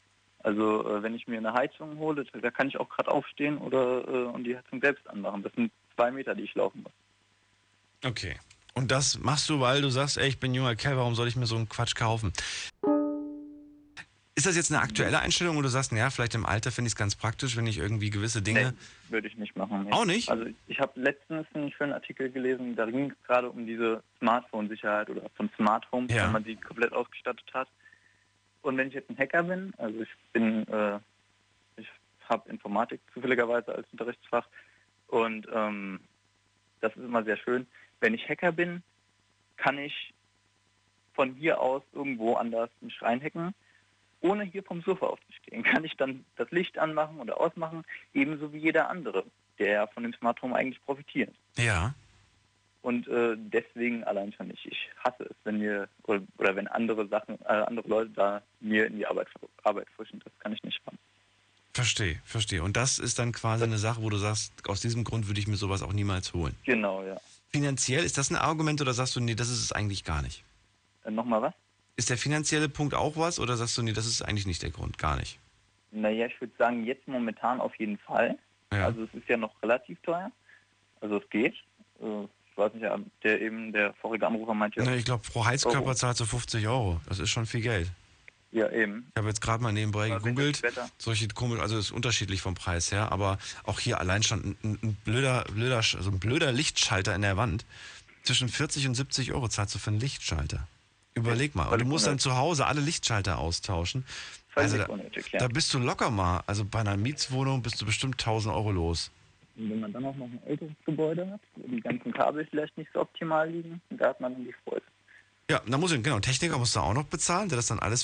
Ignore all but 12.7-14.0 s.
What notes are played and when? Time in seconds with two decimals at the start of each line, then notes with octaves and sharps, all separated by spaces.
12.84 D4 G#4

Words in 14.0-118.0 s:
Ist das jetzt eine aktuelle Einstellung oder du sagst, naja, vielleicht im Alter finde ich es ganz praktisch, wenn ich irgendwie gewisse Dinge. Nee, würde ich nicht machen. Nee. Auch nicht? Also ich habe letztens einen schönen Artikel gelesen, da ging es gerade um diese Smartphone-Sicherheit oder von Smart Home, Ja. wenn man die komplett ausgestattet hat. Und wenn ich jetzt ein Hacker bin, also ich bin, äh, ich habe Informatik zufälligerweise als Unterrichtsfach und ähm, das ist immer sehr schön. Wenn ich Hacker bin, kann ich von hier aus irgendwo anders mich reinhacken, ohne hier vom Sofa aufzustehen. Kann ich dann das Licht anmachen oder ausmachen, ebenso wie jeder andere, der von dem Smart Home eigentlich profitiert. Ja. Und äh, deswegen allein schon nicht. Ich hasse es, wenn wir oder, oder wenn andere Sachen, äh, andere Leute da mir in die Arbeit, Arbeit frischen. Das kann ich nicht machen. Verstehe, verstehe. Und das ist dann quasi eine Sache, wo du sagst, aus diesem Grund würde ich mir sowas auch niemals holen. Genau, ja. Finanziell, ist das ein Argument oder sagst du, nee, das ist es eigentlich gar nicht? Äh, Nochmal was? Ist der finanzielle Punkt auch was oder sagst du, nee, das ist eigentlich nicht der Grund, gar nicht? Naja, ich würde sagen, jetzt momentan auf jeden Fall. Ja. Also es ist ja noch relativ teuer. Also es geht. Äh, Ich weiß nicht, der eben, der vorige Anrufer meinte ja, Nee, ich glaube, pro Heizkörper Euro. zahlst du 50 Euro. Das ist schon viel Geld. ja eben. Ich habe jetzt gerade mal nebenbei Aber gegoogelt. Solche komisch, also ist unterschiedlich vom Preis her, aber auch hier allein schon ein, ein, blöder, blöder, also ein blöder Lichtschalter in der Wand. Zwischen 40 und 70 Euro zahlst du für einen Lichtschalter. Überleg mal. Und du musst dann zu Hause alle Lichtschalter austauschen. Völlig Also da, unnötig, ja. da bist du locker mal. Also bei einer Mietswohnung bist du bestimmt 1000 Euro los. Und wenn man dann auch noch ein älteres Gebäude hat, wo die ganzen Kabel vielleicht nicht so optimal liegen, da hat man dann die Freude. Ja, da muss ich, genau, Techniker musst du auch noch bezahlen, der das dann alles